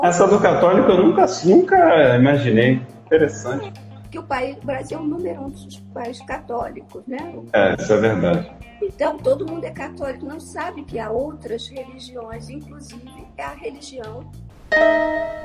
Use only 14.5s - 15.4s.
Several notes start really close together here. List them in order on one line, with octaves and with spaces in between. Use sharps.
D#5 D#4 E5